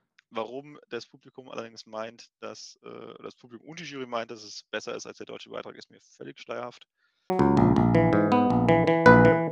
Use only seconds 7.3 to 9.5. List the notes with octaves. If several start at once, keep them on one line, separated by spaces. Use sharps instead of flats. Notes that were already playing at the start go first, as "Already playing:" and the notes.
Already playing: F#3
C#2
A#1
A#1
E3
G#2
B3
A#1
E3
E3
A#1 B4
E3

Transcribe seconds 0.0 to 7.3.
Warum das Publikum allerdings meint, dass äh, das Publikum und die Jury meint, dass es besser ist als der deutsche Beitrag, ist mir völlig schleierhaft.